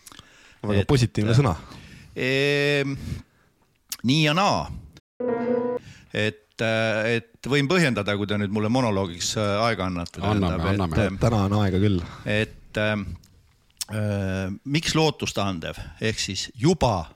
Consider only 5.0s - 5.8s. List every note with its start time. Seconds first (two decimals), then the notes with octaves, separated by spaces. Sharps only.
5.20 B3
5.28 A#3
5.48 B3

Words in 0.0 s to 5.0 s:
Väga et, positiivne sõna e,. nii ja naa,